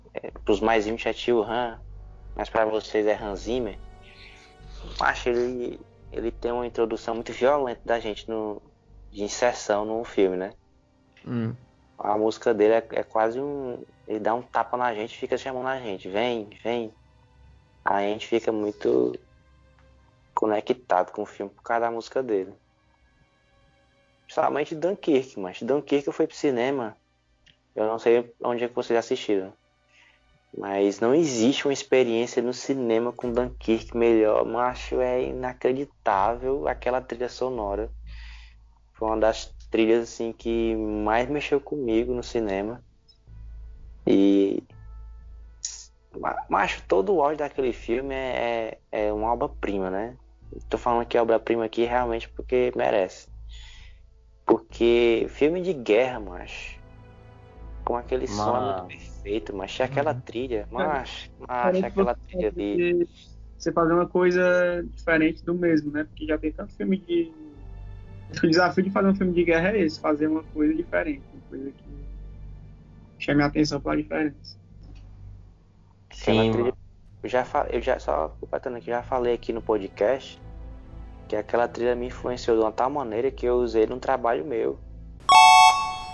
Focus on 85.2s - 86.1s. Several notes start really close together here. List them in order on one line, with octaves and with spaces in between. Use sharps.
C#6 F#5 A5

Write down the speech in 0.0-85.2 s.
é, pros mais íntimos é tio Han, mas pra vocês é Hans Zimmer. Acho ele ele tem uma introdução muito violenta da gente no de inserção no filme, né? Hum. A música dele é, é quase um. Ele dá um tapa na gente e fica chamando a gente. Vem, vem. Aí a gente fica muito conectado com o filme por causa da música dele. Principalmente Dunkirk, mas Dunkirk eu fui pro cinema. Eu não sei onde é que vocês assistiram. Mas não existe uma experiência no cinema com Dunkirk melhor. Macho, é inacreditável aquela trilha sonora. Foi uma das trilhas assim que mais mexeu comigo no cinema. E Ma- macho, todo o áudio daquele filme é, é, é uma obra-prima, né? Tô falando que é obra-prima aqui realmente porque merece. Porque filme de guerra, macho. Com aquele som é muito Mas- perfeito, macho. E aquela trilha, macho, macho, Parece aquela trilha ali. você- fazer uma coisa diferente do mesmo, né? Porque já tem tanto filme de. O desafio de fazer um filme de guerra é esse, fazer uma coisa diferente, uma coisa que chame a atenção pela diferença. Sim, trilha-. Eu já falei, eu já só completando aqui, já falei aqui no podcast que aquela trilha me influenciou de uma tal maneira que eu usei num trabalho meu.